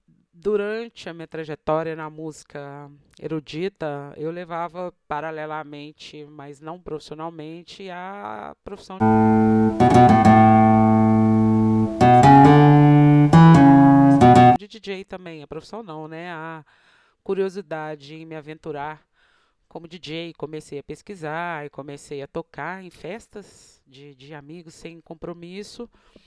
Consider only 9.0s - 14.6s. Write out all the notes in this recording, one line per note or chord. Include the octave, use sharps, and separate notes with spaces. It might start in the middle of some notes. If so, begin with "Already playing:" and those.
Already playing: A2
B2
C#3
B2
A2
A2
B2
C#3
D3
E3
C#3
B2
B2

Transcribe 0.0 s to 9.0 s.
durante a minha trajetória na música erudita, eu levava paralelamente, mas não profissionalmente, a profissão